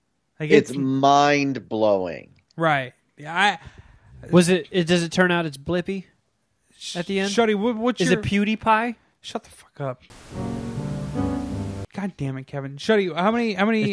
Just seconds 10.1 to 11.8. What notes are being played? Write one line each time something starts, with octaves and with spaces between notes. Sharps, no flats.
F#1 D#2 A#2 C#3 F#3 A#3
C2 D3
D2 G2 B3 C#4
G#1 G2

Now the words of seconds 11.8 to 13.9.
God damn it, Kevin. Shuddy, how many? How many?